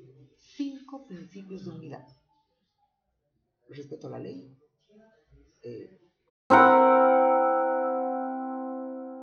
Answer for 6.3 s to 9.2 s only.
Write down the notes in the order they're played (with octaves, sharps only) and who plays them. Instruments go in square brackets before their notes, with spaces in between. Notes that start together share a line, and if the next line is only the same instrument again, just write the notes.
[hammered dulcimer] C4 E4 A#4 F#5